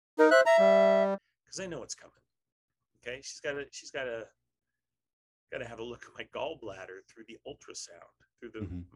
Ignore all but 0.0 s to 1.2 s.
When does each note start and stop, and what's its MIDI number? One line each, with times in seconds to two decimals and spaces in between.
0.19 0.30 63
0.19 0.29 70
0.31 0.42 72
0.31 0.41 76
0.31 0.41 90
0.46 1.04 76
0.46 0.57 82
0.59 1.14 55